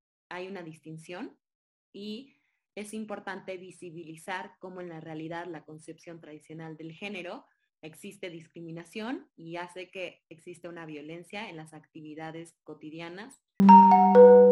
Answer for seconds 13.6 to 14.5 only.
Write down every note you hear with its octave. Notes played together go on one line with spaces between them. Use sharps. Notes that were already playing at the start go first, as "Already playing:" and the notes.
Already playing: G3
A#5
F#5
B4